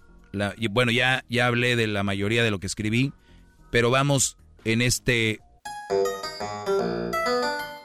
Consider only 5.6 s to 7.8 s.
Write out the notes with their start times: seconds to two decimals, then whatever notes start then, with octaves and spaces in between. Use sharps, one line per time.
5.66 G#5
5.90 G2
6.05 D#5
6.23 D#4
6.41 G#2
6.67 G3
6.79 A#1
7.13 E5
7.26 B3
7.43 D4
7.59 C6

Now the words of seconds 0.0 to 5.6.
la, bueno, ya, ya hablé de la mayoría de lo que escribí, pero vamos en este